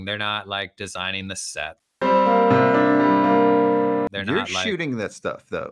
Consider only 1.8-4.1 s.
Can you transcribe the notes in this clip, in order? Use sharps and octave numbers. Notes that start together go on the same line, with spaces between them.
G3 C4 C5
A#3
C3
D4
G3
A#3